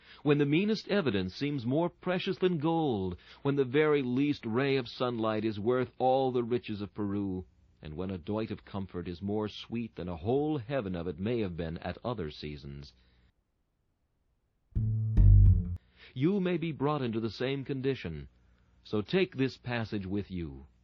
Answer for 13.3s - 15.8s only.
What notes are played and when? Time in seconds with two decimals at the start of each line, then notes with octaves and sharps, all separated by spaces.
14.76 A2
15.17 G1
15.46 F2